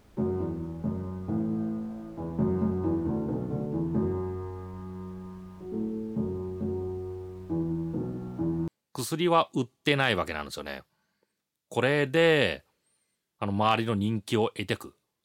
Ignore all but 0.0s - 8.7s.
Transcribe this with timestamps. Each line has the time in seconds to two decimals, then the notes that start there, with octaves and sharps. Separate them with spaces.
0.17 F#2 F#3
0.40 E2
0.84 F#2
1.28 A1 A2
2.17 E2 E3
2.39 F#2 F#3
2.61 F#2 F#3
2.84 E2 E3
3.06 D2 D3
3.28 B1 B2
3.50 D2 D3
3.73 E2 E3
3.95 F#2 F#3
5.60 F#3
5.72 A2 A3
6.16 F#2 F#3
6.61 F#2 F#3
7.49 E2 E3
7.94 B1 B2
8.38 E2 E3